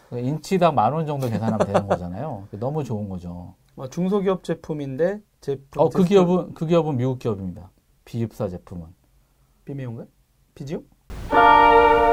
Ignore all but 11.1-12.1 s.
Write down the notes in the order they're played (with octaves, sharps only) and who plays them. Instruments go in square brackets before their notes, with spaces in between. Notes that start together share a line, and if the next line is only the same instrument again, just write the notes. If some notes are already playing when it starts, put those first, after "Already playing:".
[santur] D4 D5 F5 [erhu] A#4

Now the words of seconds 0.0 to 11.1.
인치당 만원 정도 계산하면 되는 거잖아요. 너무 좋은 거죠. 어, 중소기업 제품인데 제품 어, 그 기업은 그 기업은 미국 기업입니다. 비입사 제품은 비메온가? 비지오?